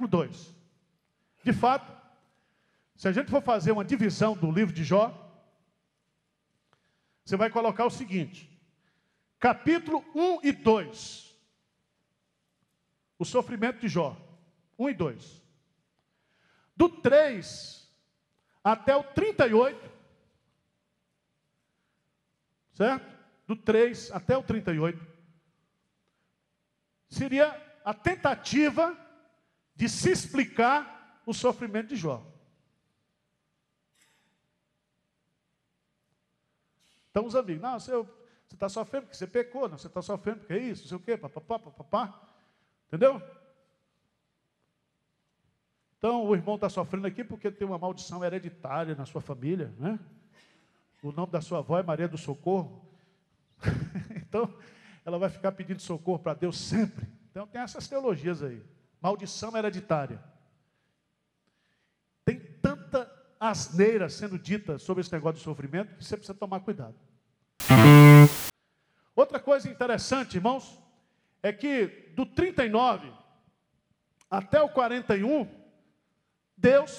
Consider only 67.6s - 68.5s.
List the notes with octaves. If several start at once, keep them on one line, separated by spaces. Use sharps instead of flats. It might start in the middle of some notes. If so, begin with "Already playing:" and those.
C3
A2
D3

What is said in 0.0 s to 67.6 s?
2. De fato, se a gente for fazer uma divisão do livro de Jó, você vai colocar o seguinte: capítulo 1 e 2 o sofrimento de Jó. 1 e 2. Do 3 até o 38. Certo? Do 3 até o 38. Seria a tentativa de se explicar o sofrimento de Jó. Então os amigos, não, você está sofrendo porque você pecou, não, você está sofrendo porque é isso, não sei o quê, papapá, papapá. Entendeu? Então, o irmão está sofrendo aqui porque tem uma maldição hereditária na sua família, né? O nome da sua avó é Maria do Socorro. então, ela vai ficar pedindo socorro para Deus sempre. Então tem essas teologias aí. Maldição hereditária. Tem tanta asneira sendo dita sobre esse negócio de sofrimento que você precisa tomar cuidado.